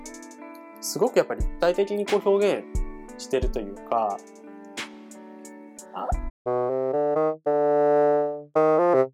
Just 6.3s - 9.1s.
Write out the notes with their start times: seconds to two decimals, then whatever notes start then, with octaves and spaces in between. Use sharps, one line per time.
6.46 B2
6.69 C3
6.93 D3
7.15 D#3
7.46 D3
8.55 D#3
8.78 F3
8.94 C3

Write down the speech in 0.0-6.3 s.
すごくやっぱり立体的にこう表現してるというか、あ